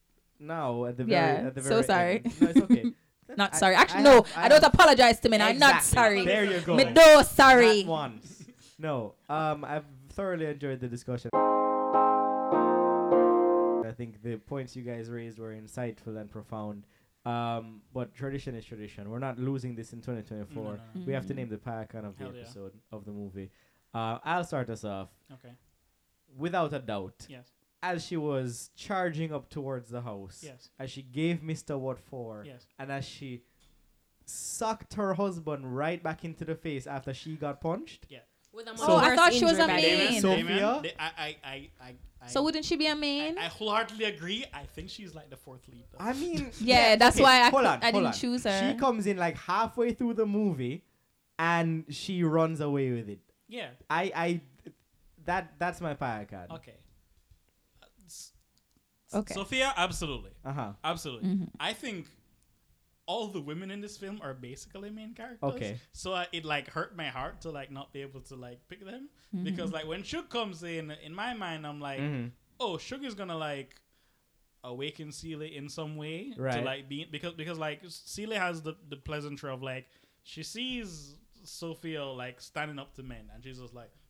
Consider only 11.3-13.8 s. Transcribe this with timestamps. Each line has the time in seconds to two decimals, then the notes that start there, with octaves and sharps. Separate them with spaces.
11.33 G#3 C4 D#4 C5
11.93 G#3 C4 D#4
12.52 F3 A#3 D#4
13.11 F3 A#3 D#4 C5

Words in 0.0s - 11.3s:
now at the very Yeah, at the very so sorry. end- No, it's okay. Not I- sorry. I Actually, no. have- I, don't have- apologize to men. I'm not sorry. There you go. Me no sorry. Not once. No. Um, I've thoroughly enjoyed the discussion.